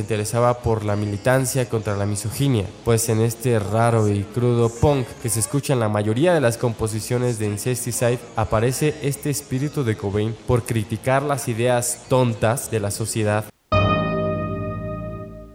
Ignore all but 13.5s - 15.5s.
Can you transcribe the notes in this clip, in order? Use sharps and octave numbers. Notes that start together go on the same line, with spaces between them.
A1 G2 D#5 D#6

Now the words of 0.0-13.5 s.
interesaba por la militancia contra la misoginia, pues en este raro y crudo punk que se escucha en la mayoría de las composiciones de Incesticide aparece este espíritu de Cobain por criticar las ideas tontas de la sociedad